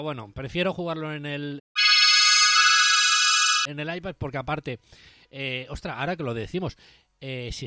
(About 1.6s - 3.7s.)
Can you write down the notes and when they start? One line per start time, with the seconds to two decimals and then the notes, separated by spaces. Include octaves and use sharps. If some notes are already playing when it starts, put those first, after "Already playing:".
1.75 D#6 F#6 G#6 C7 C#7 E7
2.53 D#6 E6 F#6 G#6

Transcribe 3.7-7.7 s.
en el iPad porque aparte, eh, ostras, ahora que lo decimos, eh, si